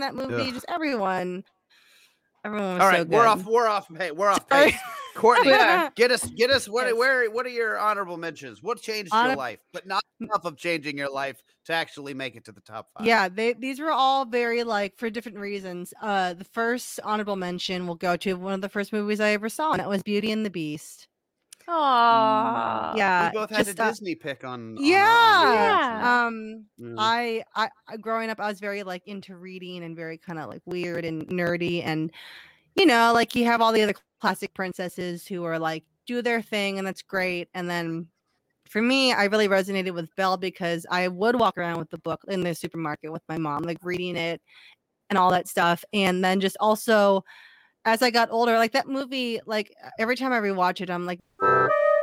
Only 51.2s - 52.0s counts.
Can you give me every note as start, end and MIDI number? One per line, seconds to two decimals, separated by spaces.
51.42 51.67 38
51.42 51.67 43
51.42 51.67 48
51.42 51.67 62
51.42 51.67 67
51.42 51.67 88
51.67 51.98 74
51.67 51.98 75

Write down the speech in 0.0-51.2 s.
that movie. Ugh. Just everyone, everyone was All so right, we're off. We're off. Hey, we're off pace. Courtney, Yeah. get us, get us. What, Yes. where, what are your honorable mentions? What changed Honor- your life, but not enough of changing your life to actually make it to the top five? Yeah, they these were all very like for different reasons. Uh the first honorable mention will go to one of the first movies I ever saw, and that was Beauty and the Beast. Aww. yeah. we both had just, a uh, Disney pick on. on yeah. honorable Yeah. Um mentions. Yeah. I, I I growing up I was very like into reading and very kind of like weird and nerdy and you know like you have all the other classic princesses who are like do their thing and that's great and then for me I really resonated with Belle because I would walk around with the book in the supermarket with my mom like reading it and all that stuff and then just also as I got older like that movie like every time I rewatch it I'm like